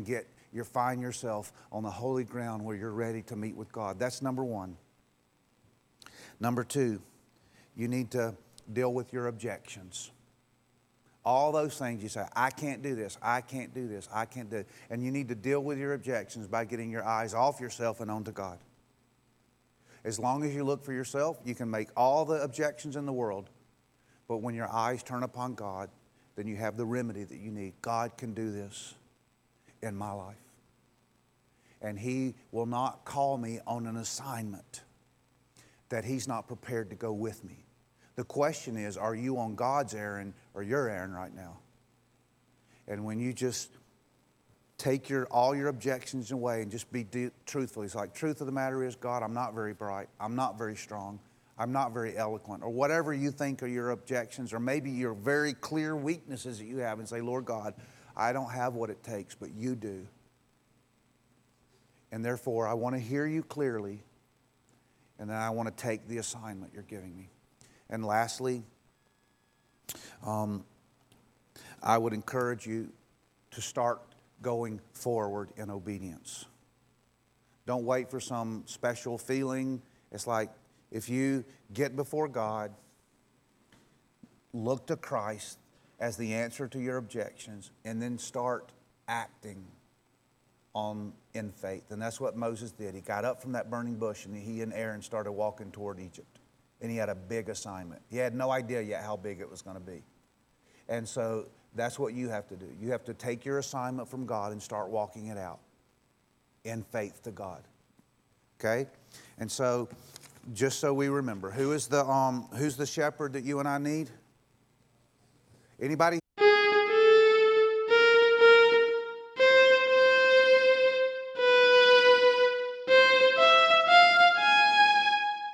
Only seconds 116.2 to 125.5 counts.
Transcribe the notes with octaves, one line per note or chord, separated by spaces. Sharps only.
G#4
A4
A#4
A#4
C5
C5
B4
C5
E5
F5
G#5